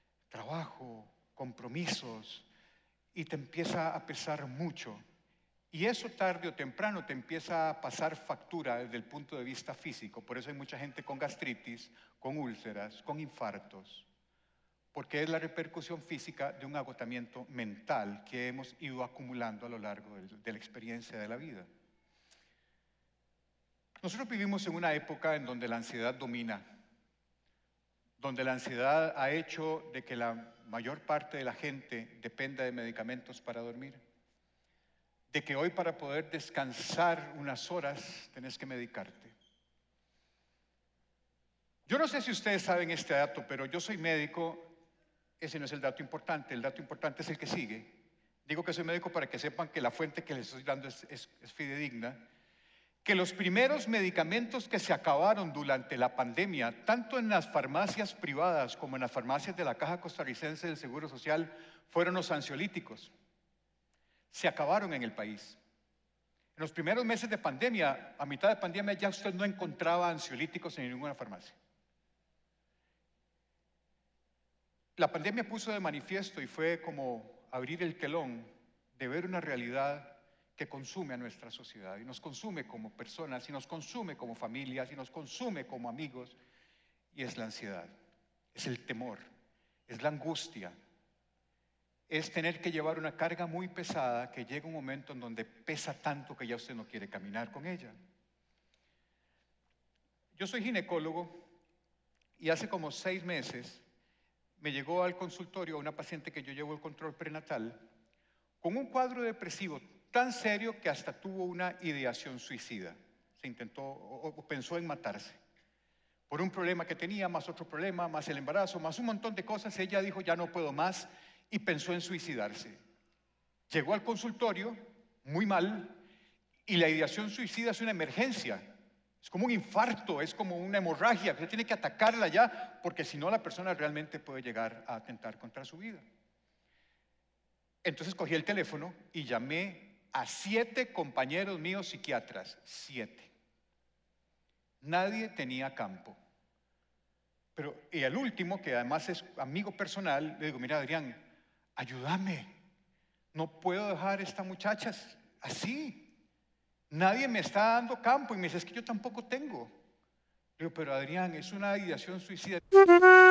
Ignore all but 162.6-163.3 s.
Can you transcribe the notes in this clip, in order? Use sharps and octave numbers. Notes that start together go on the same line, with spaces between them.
G4
F4
F#4